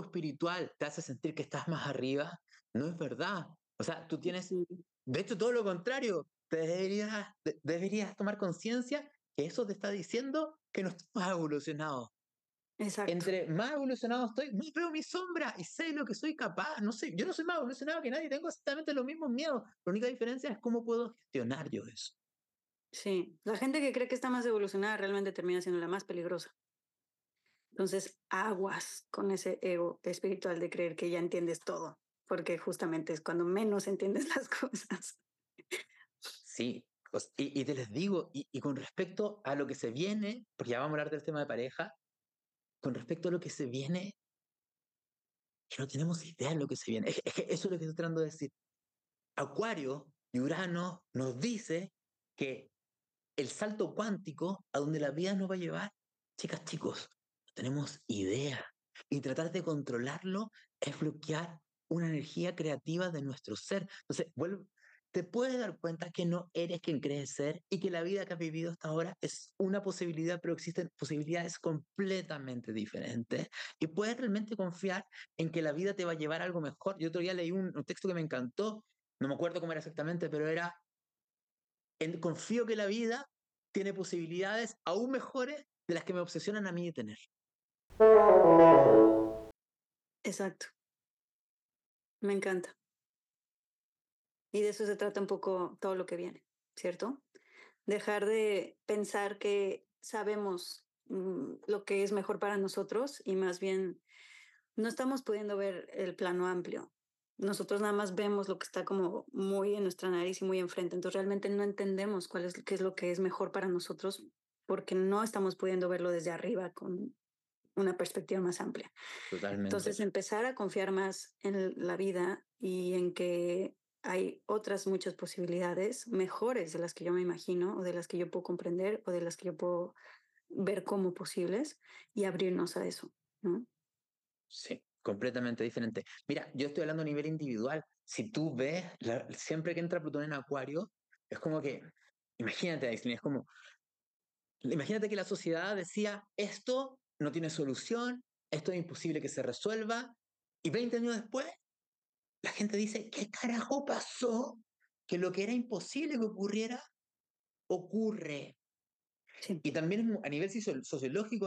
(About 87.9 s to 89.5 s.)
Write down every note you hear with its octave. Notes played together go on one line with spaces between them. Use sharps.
A3
G#3
F#3
F#3
E3
E3
C#3
A2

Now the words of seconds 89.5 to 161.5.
Exacto. Me encanta. Y de eso se trata un poco todo lo que viene. ¿cierto? Dejar de pensar que sabemos mm, lo que es mejor para nosotros y más bien no estamos pudiendo ver el plano amplio. Nosotros nada más vemos lo que está como muy en nuestra nariz y muy enfrente. Entonces realmente no entendemos cuál es, qué es lo que es mejor para nosotros porque no estamos pudiendo verlo desde arriba con una perspectiva más amplia. Totalmente. Entonces empezar a confiar más en la vida y en que hay otras muchas posibilidades mejores de las que yo me imagino o de las que yo puedo comprender o de las que yo puedo ver como posibles y abrirnos a eso, ¿no? Sí, completamente diferente. Mira, yo estoy hablando a nivel individual. Si tú ves, siempre que entra Plutón en Acuario, es como que, imagínate, es como, imagínate que la sociedad decía, esto no tiene solución, esto es imposible que se resuelva, y 20 años después la gente dice, ¿qué carajo pasó? Que lo que era imposible que ocurriera, ocurre. Y también a nivel sociológico